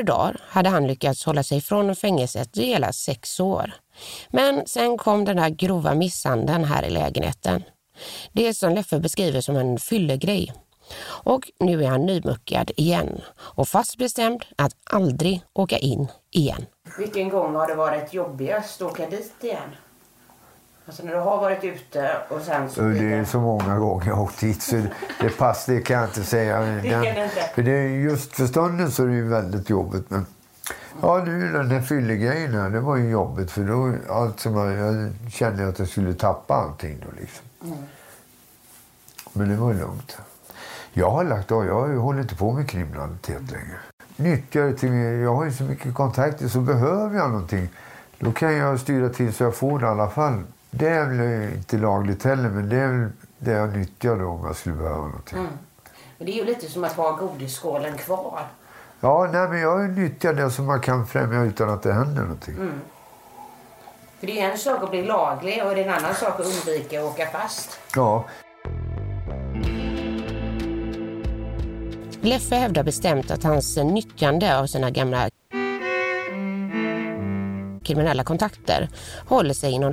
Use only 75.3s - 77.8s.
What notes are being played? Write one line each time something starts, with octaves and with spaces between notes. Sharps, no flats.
B3 G4
F#4 C5
G3
E3 A3
G2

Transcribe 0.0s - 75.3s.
dagar hade han lyckats hålla sig från fängelset i hela sex år. Men sen kom den där grova misshandeln här i lägenheten. Det som Leffe beskriver som en fyllegrej. Och nu är han nymuckad igen och fast bestämd att aldrig åka in igen. Vilken gång har det varit jobbigast att åka dit igen? Alltså när du har varit ute och sen så... Det är så många gånger jag har åkt dit så det pass, det kan jag inte säga. Det kan du inte. För det är just för stunden så är det ju väldigt jobbigt. Men ja, nu den här fyllegrejen här, det var ju jobbigt för då allt som jag, kände att jag skulle tappa allting då liksom. Mm. Men det var ju lugnt. Jag har lagt av, jag håller inte på med kriminalitet längre. Nyttjar det till, jag har ju så mycket kontakter så behöver jag någonting. Då kan jag styra till så jag får det i alla fall. Det är väl inte lagligt heller men det är väl det jag nyttjar då om jag skulle behöva någonting. Mm. Men det är ju lite som att ha godisskålen kvar. Ja, nej men jag nyttjar det som man kan främja utan att det händer någonting. Mm. För det är en sak att bli laglig och det är en annan sak att undvika att åka fast. Ja, Leffe hävdar bestämt att hans nyttjande av sina gamla